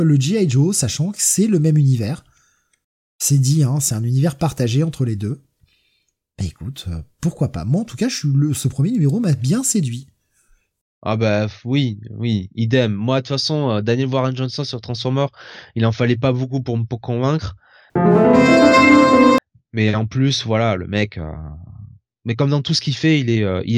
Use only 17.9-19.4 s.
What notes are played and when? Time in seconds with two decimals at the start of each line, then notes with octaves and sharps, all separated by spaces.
17.95 F3
18.05 G#3
18.15 A3
18.25 B3
18.33 C4 C5
18.48 E4
18.62 D4
18.77 C4
18.90 D4 C5
19.02 C4
19.13 B3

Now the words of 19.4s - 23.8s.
Mais en plus, voilà, le mec. Euh, mais comme dans tout ce qu'il fait, il est, il